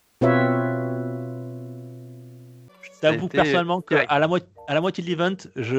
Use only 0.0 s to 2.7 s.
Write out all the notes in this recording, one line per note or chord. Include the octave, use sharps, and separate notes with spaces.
B2 C4 F4 B4 C#5 E5